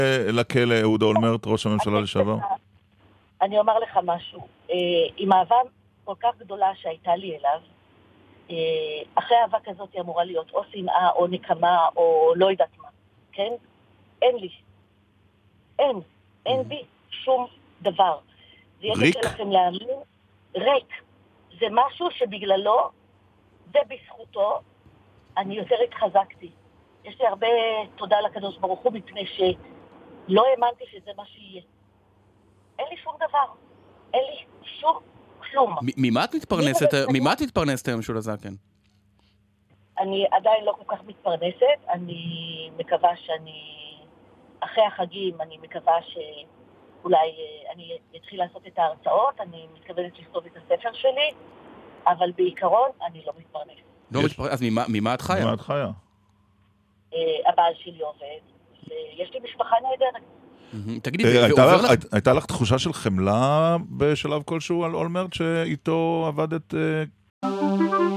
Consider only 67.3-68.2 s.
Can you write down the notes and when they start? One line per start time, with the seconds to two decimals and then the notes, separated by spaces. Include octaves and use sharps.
67.43 G3 C4
67.61 D4
67.80 E4
67.92 G4
67.99 F4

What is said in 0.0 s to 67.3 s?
לכלא, אהוד אולמרט, ראש הממשלה לשעבר. אני אומר לך משהו, אה, עם אהבה כל כך גדולה שהייתה לי אליו, אה, אחרי אהבה כזאת היא אמורה להיות או שנאה או נקמה או לא יודעת מה, כן? אין לי. אין. אין בי שום דבר. ריק? קשה לכם להאמין. ריק. זה משהו שבגללו ובזכותו אני יותר התחזקתי. יש לי הרבה תודה לקדוש ברוך הוא מפני שלא האמנתי שזה מה שיהיה. אין לי שום דבר. אין לי שום כלום. ממה את מתפרנסת? ממה את מתפרנסת היום, שולה זקן? אני עדיין לא כל כך מתפרנסת, אני מקווה שאני, אחרי החגים, אני מקווה שאולי אה, אני אתחיל לעשות את ההרצאות, אני מתכוונת לכתוב את הספר שלי, אבל בעיקרון אני לא מתפרנסת. לא מתפרנסת, אז ממה- ממה את חיה? מה את חיה? אה, הבעל שלי עובד, ויש לי משפחה נהדרת. מהמם. תגידי, אה, ועובר לך- לך... היית- הייתה לך תחושה של חמלה בשלב כלשהו על אולמרט, שאיתו עבדת אה,